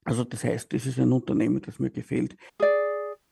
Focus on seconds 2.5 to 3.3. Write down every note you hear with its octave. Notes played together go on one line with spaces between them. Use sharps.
G#4 D5